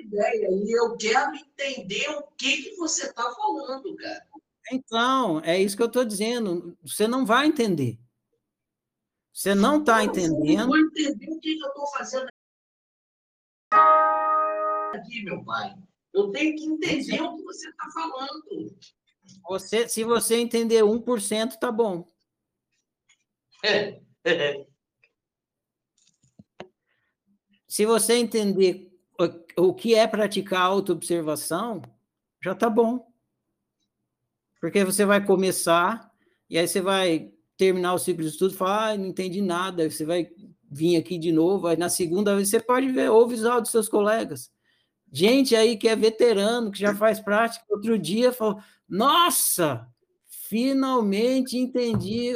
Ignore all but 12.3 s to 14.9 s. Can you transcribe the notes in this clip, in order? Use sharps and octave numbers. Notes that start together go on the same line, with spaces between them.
D#4 F#4 G#4 D#5